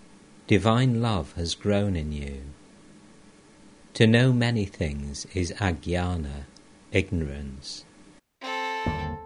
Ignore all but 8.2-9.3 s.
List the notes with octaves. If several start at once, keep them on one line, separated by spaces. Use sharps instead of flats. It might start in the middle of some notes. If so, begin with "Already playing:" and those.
C4 A4
G1 D#2 A#3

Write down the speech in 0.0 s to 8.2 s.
Divine love has grown in you. To know many things is ajnana, ignorance.